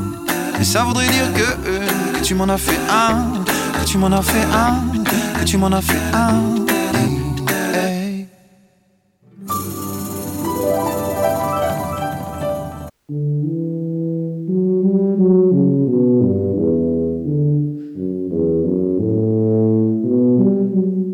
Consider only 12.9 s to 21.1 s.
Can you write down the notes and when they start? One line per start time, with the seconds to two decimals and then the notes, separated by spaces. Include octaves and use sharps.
13.10 D3
13.44 E3
14.48 F#3
14.83 G3
15.18 F#3
15.52 C#3
15.87 B2
16.21 G2
16.56 E2
17.26 D3
17.96 F#2
18.31 E2
18.66 F#2
18.99 A2
20.03 B2
20.38 G3
20.73 F#3